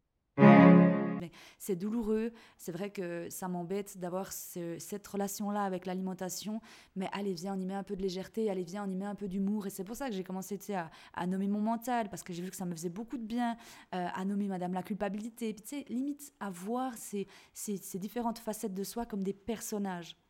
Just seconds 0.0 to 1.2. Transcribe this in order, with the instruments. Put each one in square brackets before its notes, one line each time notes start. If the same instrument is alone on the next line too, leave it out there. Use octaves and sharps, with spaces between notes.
[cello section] C#3 F3 G#3